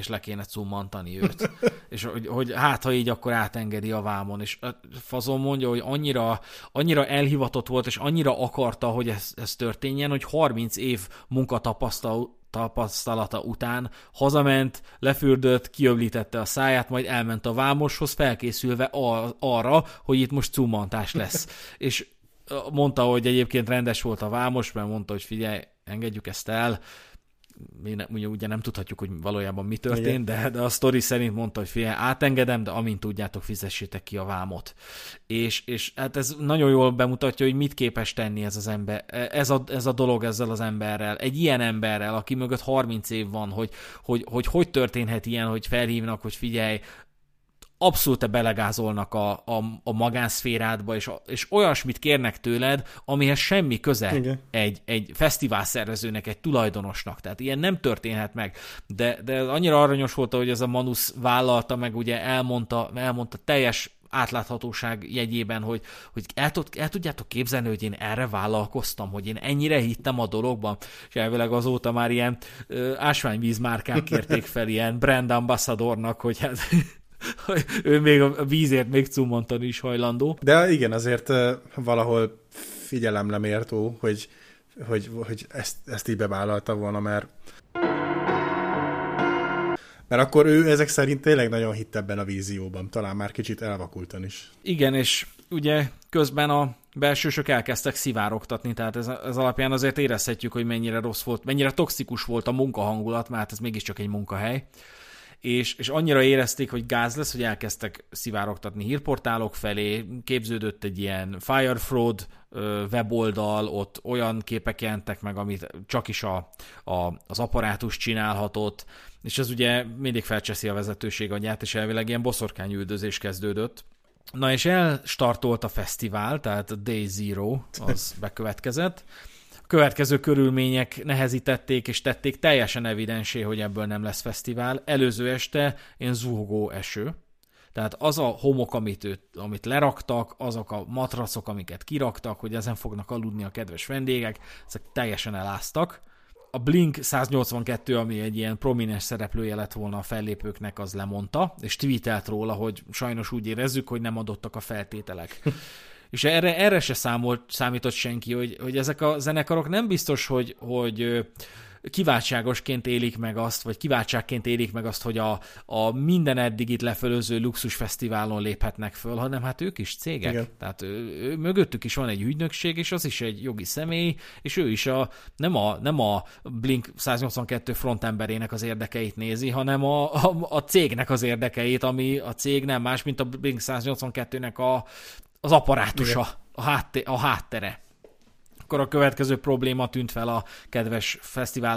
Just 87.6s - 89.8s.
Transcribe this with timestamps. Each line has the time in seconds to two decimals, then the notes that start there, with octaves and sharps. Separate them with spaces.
87.75 F4
87.82 G1 F#2 D3 E4
88.05 F4
88.27 G1 F#2 D3 F#4
88.73 G1 F#2 D3
89.18 G1 F#2 D3 F4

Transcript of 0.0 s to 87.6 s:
és le kéne cummantani őt. és hogy, hogy hát, ha így, akkor átengedi a vámon. És fazon mondja, hogy annyira, annyira elhivatott volt, és annyira akarta, hogy ez, ez történjen, hogy 30 év munkatapasztal tapasztalata után hazament, lefürdött, kiöblítette a száját, majd elment a vámoshoz, felkészülve a, arra, hogy itt most cummantás lesz. és mondta, hogy egyébként rendes volt a vámos, mert mondta, hogy figyelj, engedjük ezt el, mi ne, ugye, ugye nem tudhatjuk, hogy valójában mi történt, de, de a sztori szerint mondta, hogy figyelj, átengedem, de amint tudjátok, fizessétek ki a vámot. És, és hát ez nagyon jól bemutatja, hogy mit képes tenni ez az ember, ez a, ez a dolog ezzel az emberrel, egy ilyen emberrel, aki mögött 30 év van, hogy hogy, hogy, hogy történhet ilyen, hogy felhívnak, hogy figyelj, abszolút belegázolnak a, a, a magánszférádba, és, és olyasmit kérnek tőled, amihez semmi köze Igen. egy, egy fesztivál szervezőnek, egy tulajdonosnak. Tehát ilyen nem történhet meg. De, de annyira aranyos volt, hogy ez a Manus vállalta, meg ugye elmondta, elmondta teljes átláthatóság jegyében, hogy, hogy el, tud, el tudjátok képzelni, hogy én erre vállalkoztam, hogy én ennyire hittem a dologban, és elvileg azóta már ilyen ö, ásványvízmárkák kérték fel ilyen brand ambassadornak, hogy hát ő még a vízért még cumontani is hajlandó. De igen, azért valahol figyelemre mértó, hogy, hogy, hogy ezt, ezt így bevállalta volna, mert,